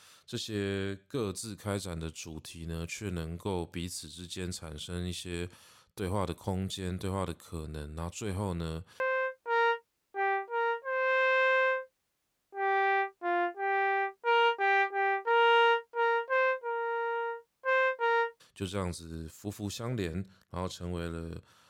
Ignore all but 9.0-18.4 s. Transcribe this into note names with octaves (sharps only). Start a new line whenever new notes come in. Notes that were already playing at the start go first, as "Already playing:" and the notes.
Already playing: C5
A#4
G4
A#4
C5
G4
F4
G4
A#4
G4
G4
A#4
A#4
C5
A#4
C5
A#4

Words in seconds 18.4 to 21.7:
就这样子福福相连，然后成为了